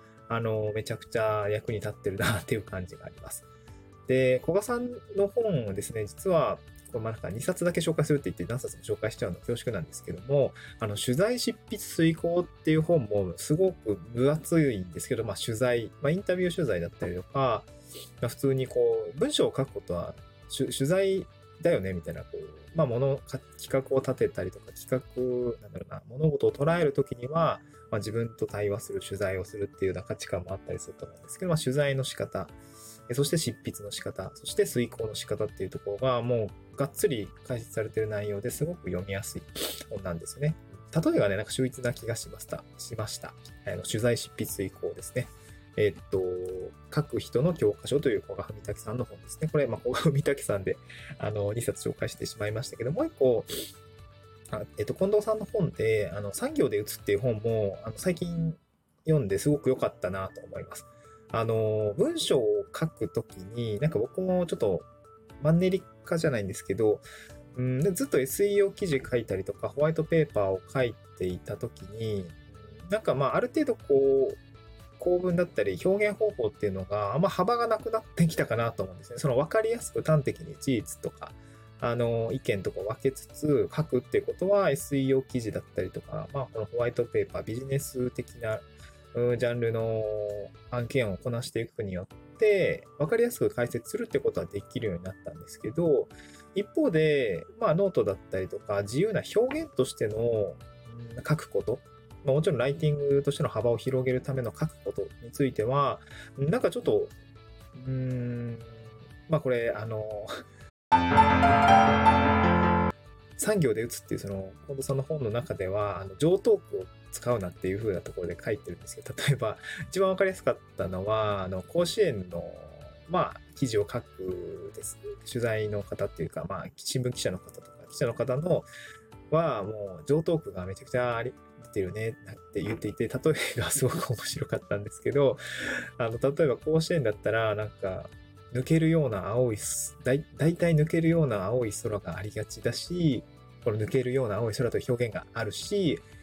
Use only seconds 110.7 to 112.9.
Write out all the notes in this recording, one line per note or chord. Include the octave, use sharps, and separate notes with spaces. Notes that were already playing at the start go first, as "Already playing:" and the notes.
F2 A5
F1
A5
F2
F5
F1
F5
F1 G5
F1
F2 A5
F1
F3
F3